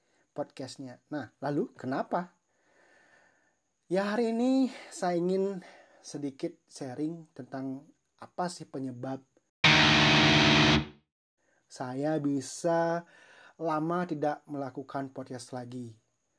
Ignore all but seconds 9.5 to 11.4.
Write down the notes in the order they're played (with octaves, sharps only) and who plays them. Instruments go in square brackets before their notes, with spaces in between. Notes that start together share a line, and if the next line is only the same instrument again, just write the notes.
[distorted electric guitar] D2 D#3